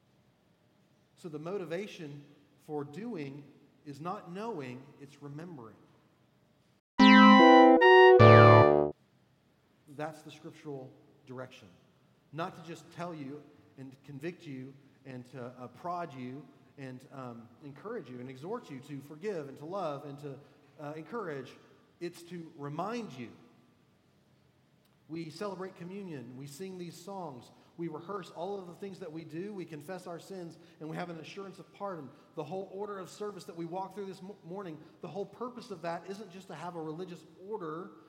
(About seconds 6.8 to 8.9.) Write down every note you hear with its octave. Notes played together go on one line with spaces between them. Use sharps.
G#3 C4 B5
E4 B4
F#4 A#5
D2 A2 D5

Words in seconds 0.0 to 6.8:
So the motivation for doing is not knowing, it's remembering.